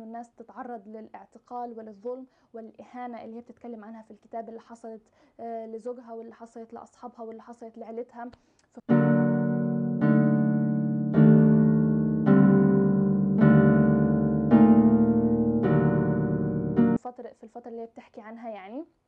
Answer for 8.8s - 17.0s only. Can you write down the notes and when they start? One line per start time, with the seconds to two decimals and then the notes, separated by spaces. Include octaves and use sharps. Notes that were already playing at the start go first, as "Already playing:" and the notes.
8.89 D3 F#3 A#3 D4
10.01 D3 A3 D#4
11.13 D#2 D#3 A3 D4
12.26 D#2 D3 G3 C4
13.38 D#2 D3 A3
14.51 A#2 A3 D#4
15.63 D#2 D3 F#3
16.76 F#3 A#3 D4